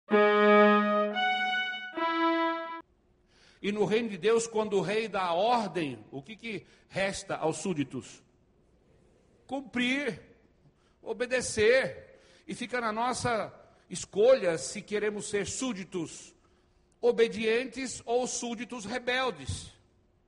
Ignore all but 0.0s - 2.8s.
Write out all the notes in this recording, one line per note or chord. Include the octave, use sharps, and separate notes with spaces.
G#3 D#5
F#5
E4